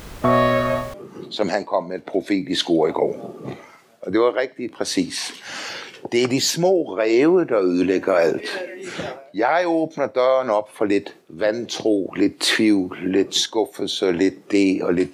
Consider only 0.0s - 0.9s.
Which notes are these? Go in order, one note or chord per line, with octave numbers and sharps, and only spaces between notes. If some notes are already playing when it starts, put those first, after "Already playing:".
B2 C#5 D#5 E5 C#6